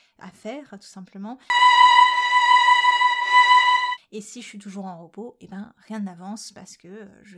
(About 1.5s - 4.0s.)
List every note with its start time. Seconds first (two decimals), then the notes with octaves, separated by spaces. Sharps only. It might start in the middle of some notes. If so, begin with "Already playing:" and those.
Already playing: B5
2.14 B5
3.23 B5